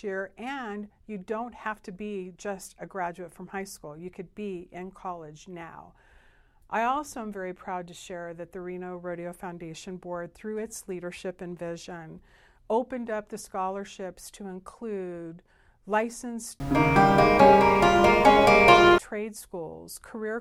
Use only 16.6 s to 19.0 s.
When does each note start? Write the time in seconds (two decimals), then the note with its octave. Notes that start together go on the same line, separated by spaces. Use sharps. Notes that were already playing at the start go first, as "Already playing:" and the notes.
Already playing: C#3
16.71 C#3
16.75 D#3 A#3
16.96 G3 G4
17.18 G#3 A#3
17.39 G3 C#4
17.61 A#3
17.82 F4
17.98 G3
18.03 G#3 A#3
18.25 G#3 C#4
18.46 G3 A#3
18.68 F4